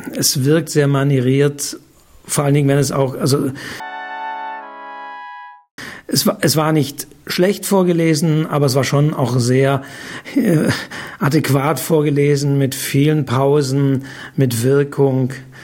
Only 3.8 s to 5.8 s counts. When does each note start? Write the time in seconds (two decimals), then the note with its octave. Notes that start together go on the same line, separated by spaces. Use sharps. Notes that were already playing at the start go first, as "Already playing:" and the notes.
Already playing: G#3 C#4 E4 F#5 A5
4.61 G#5 B5